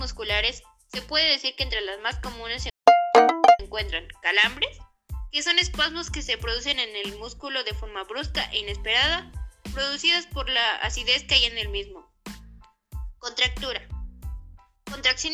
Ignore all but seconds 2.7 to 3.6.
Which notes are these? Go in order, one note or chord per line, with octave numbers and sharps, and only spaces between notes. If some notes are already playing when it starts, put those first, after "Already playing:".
F5
A#3 D#4 F#5
E4
F5 G5